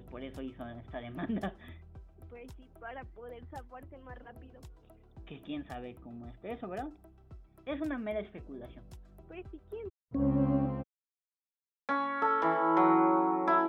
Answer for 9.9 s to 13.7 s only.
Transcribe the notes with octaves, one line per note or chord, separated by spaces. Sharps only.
C#2 C4 C#4
C#4
A4
E3
F#3
E4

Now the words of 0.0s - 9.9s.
por eso hizo esta demanda. Pues sí, para poder zafarse más rápido. Que quién sabe cómo es eso, ¿verdad? Es una mera especulación. Pues sí, quién